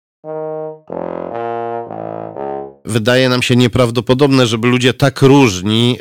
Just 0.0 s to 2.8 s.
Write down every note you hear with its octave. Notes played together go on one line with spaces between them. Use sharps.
D#3
F1
A#2
A1
C#2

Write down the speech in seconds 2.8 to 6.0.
wydaje nam się nieprawdopodobne, żeby ludzie tak różni